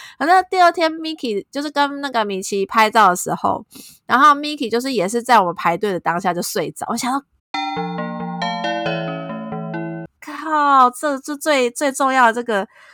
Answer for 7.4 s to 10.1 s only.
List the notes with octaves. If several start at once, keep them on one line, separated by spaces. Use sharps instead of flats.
D4 G5 A#5
F3
A#3
F3
A3 F5 A5
E4 D5 F5
E3 C#5 E5
C#4
A3
E3
E4